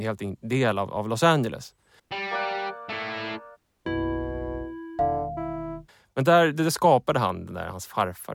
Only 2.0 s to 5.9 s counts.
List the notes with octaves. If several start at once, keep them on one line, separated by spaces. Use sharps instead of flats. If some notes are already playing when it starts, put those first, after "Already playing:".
G3
A#3 D5 F#5
A3 E4
F#1 B1 B2 E4
E1 D3 D#3 F5
E4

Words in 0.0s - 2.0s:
helt del av, av Los Angeles.